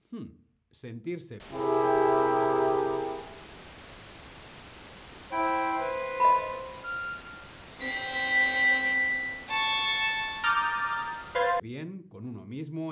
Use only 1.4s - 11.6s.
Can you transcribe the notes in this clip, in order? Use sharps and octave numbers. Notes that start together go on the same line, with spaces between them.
C3 E4 G4 G#4 A#4
E4 C5 G5
B4
D#5 B5
F6
C4 B6
A5 C#6
A#5 D6 D#6 F6 G6 A6
B4 C5 F5 C6 G#6 A6